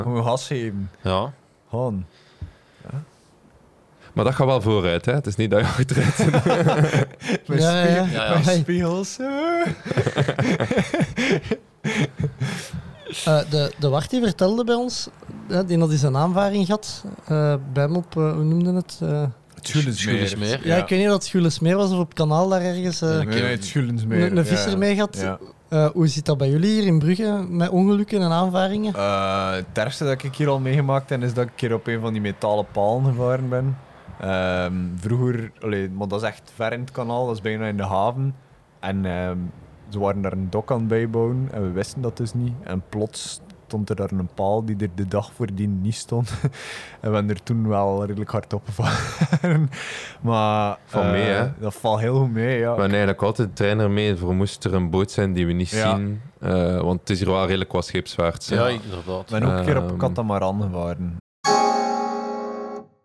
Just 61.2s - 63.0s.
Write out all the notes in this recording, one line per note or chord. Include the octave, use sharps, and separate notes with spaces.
A#1 G#3 C4 C#4 G#5 C#6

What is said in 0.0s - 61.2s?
Gewoon gas geven. Ja. Gewoon. Maar dat gaat wel vooruit, hè. Het is niet dat je achteruit zit. Met, Ja, ja, ja. Ja, ja. spiegels. eh. De, de Wart die vertelde bij ons, hè, die had eens een aanvaring gehad, eh, bij hem op, eh, hoe noemde het? eh, Het. Schullensmeer. ja. ik weet niet of het Schullesmeer was of op het kanaal daar ergens. eh, Nee, nee, het Schullensmeer. een, een visser ja. mee gehad. Ja. Eh, hoe zit dat bij jullie hier in Brugge met ongelukken en aanvaringen? Eh, het ergste dat ik hier al meegemaakt heb, is dat ik keer op een van die metalen palen gevaren ben. Ehm, vroeger, allee, maar dat is echt ver in het kanaal, dat is bijna in de haven. En ehm, ze waren daar een dok aan het bijbouwen en we wisten dat dus niet. En plots stond er daar een paal die er de dag voordien niet stond. en we hebben er toen wel redelijk hard op maar Valt mee, eh, hè? Dat valt heel goed mee, ja. We hebben eigenlijk altijd de trainer mee voor moest er een boot zijn die we niet Ja. zien. Eh, want het is hier wel redelijk wat scheepsvaart. Ja, inderdaad. Ik ben ook een keer op Ehm. een katamaran gevaren.